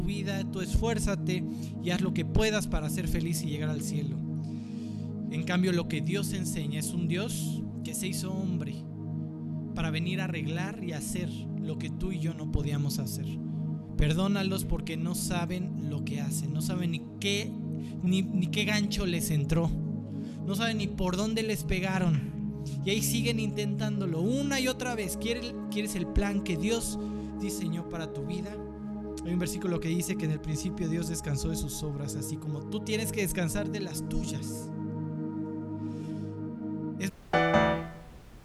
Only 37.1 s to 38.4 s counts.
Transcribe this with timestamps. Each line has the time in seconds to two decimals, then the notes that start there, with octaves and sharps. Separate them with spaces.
37.33 E3 D5 F#5
37.54 D2 D5 F#5